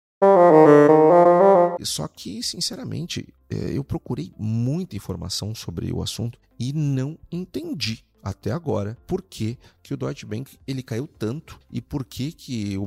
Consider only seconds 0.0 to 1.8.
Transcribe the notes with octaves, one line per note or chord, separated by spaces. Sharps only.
G3
F3
D#3
D3
D#3
F3
F3
G3
F3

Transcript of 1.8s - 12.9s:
Só que, sinceramente, eh, eu procurei muita informação sobre o assunto e não entendi até agora por que, que o Deutsche Bank ele caiu tanto e por que, que o